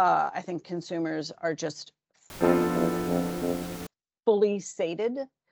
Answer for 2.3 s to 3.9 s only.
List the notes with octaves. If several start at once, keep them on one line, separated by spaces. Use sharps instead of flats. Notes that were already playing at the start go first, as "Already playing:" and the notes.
F2 F3 B3 D4 F4 A4
E2
F2
F2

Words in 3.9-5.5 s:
fully sated